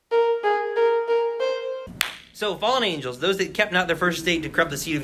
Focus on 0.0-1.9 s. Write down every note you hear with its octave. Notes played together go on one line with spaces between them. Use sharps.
A#4
G#4
A#4
A#4
C5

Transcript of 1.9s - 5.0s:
So, fallen angels, those that kept not their first estate to corrupt the seed of